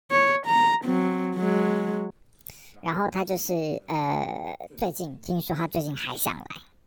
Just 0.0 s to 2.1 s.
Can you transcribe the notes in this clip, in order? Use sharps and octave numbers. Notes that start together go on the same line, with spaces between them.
C#5
A#5
F#3 C4
F#3 G#3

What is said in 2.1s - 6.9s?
然后他就是呃，最近听说他最近还想来。